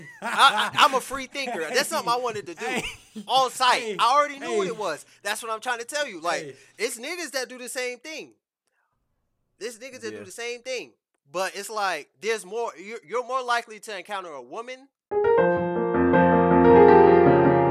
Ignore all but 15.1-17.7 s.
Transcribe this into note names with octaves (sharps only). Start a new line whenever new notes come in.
G#4
A#4
F3 C5
F3
A#3
F2
F3 C5
A#3
F2
A#4
F3
G#4
F3 G4
F3
C#3
C#3